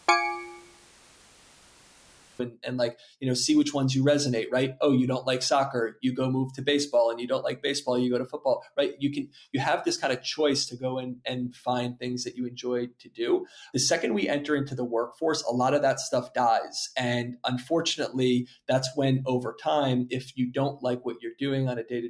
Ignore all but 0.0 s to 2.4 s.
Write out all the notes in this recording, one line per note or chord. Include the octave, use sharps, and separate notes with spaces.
F4 G#5 D6 C#7 D7